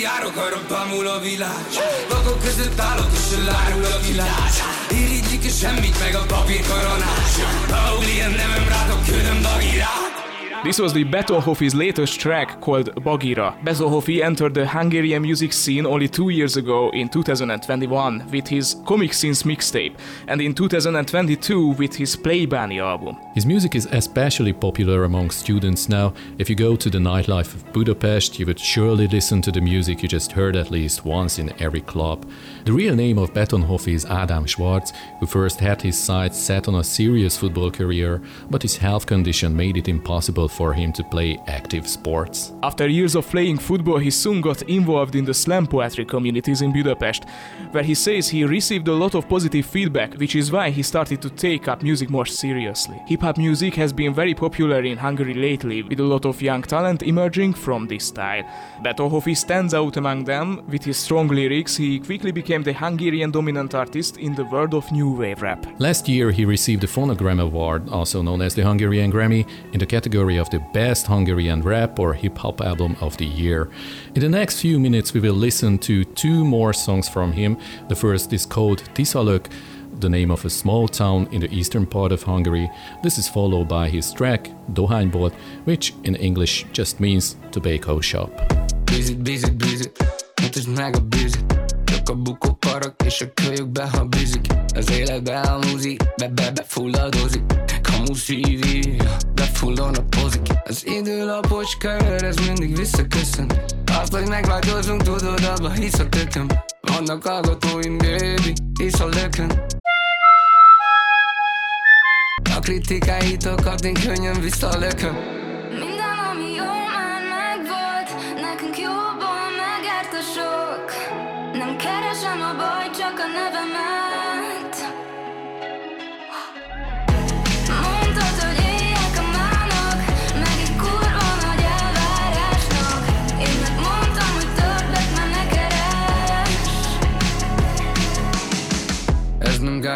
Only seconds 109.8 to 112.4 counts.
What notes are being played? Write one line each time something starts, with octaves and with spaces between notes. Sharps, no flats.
F5
E6
G#5
G#5
A6
C6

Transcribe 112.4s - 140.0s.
A kritikáitokat én könnyen visszalököm. Minden, ami jó már megvolt Nekünk jobban megért a sok. Nem keresem a baj, csak a nevemet Ez